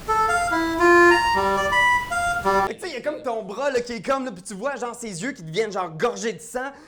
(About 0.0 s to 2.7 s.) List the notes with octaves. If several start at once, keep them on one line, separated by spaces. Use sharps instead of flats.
A4
F5
E4
F4
A#5
G3
D5
B5
F5
G3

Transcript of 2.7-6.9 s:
Fait que tu sais, il y a comme ton bras là, qui est comme là, puis tu vois genre ses yeux qui deviennent genre gorgés de sang,